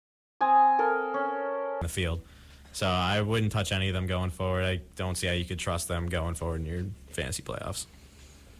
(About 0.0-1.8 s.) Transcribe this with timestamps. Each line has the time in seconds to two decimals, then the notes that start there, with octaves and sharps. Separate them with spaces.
0.41 C4 G#5 D#6
0.79 A4 A#4 F5
1.14 C#4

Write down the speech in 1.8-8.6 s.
the field. So I wouldn't touch any of them going forward. I don't see how you could trust them going forward in your fantasy playoffs.